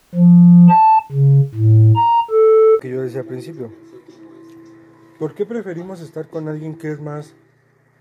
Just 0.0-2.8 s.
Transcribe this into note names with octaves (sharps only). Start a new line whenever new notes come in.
F3
A5
C#3
A2
A#5
A4